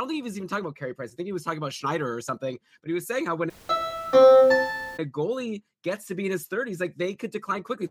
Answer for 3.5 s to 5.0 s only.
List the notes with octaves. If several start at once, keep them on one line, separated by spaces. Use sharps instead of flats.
E5
C4
A5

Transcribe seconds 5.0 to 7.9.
a goalie gets to be in his 30s, like they could decline quickly.